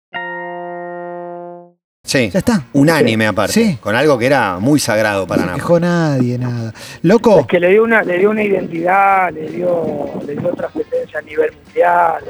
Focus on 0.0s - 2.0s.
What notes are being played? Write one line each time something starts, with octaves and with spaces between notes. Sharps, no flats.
F3 F5 A#5